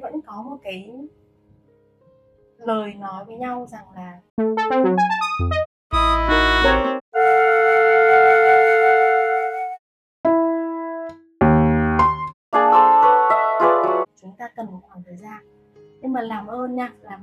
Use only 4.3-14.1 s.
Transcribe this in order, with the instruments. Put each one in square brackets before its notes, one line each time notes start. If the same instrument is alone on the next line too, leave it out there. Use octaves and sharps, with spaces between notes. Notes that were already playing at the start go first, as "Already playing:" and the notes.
[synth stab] A3
A4
C4
F#3
G#5
A5
D#6
F2
D#5
[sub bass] A1 [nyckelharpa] E4 D#5 [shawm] D#6
[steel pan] D#4 A#4 [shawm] F#4
[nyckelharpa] C4 G4 [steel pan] A#4 C#5 A#5
[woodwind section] A4 F5 F#5
[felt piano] E4
D#2
C6
[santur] A#3 D4 G#4 D5
A4 C5 D6 E6
B4 C#5 F#5
D#5 E5
F4 G#4 B4 D5
F#3 F#4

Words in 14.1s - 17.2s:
chúng ta cần một khoảng thời gian. Nhưng mà làm ơn nha làm